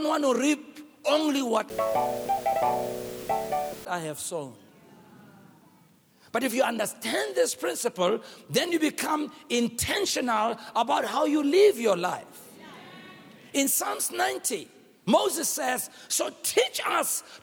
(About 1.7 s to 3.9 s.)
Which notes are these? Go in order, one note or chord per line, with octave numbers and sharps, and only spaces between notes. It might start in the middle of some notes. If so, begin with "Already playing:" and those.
Already playing: A2 F#3
C#5 E5
B2 A3 D5 F#5
G5
E5 G5
E5
B2 F#3 A3 D5 F#5
D3 F#3 A3 E5 G5
D5 F#5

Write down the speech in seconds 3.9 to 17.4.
I have sown. But if you understand this principle, then you become intentional about how you live your life. In Psalms 90, Moses says, So teach us